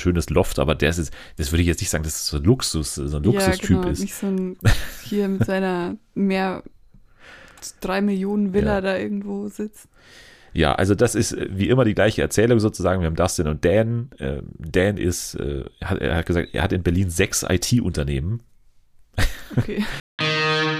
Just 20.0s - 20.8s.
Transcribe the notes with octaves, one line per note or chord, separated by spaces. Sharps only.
D#3